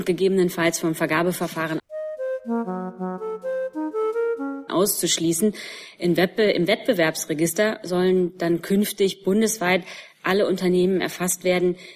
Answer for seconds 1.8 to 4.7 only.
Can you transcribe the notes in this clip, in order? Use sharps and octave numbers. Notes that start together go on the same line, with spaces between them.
D#5
C5
A#3
F#3
F#3
A4
C5
D#4
A4
A#4
C#4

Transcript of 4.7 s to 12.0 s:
auszuschließen. Im, Wettbe im Wettbewerbsregister sollen dann künftig bundesweit alle Unternehmen erfasst werden,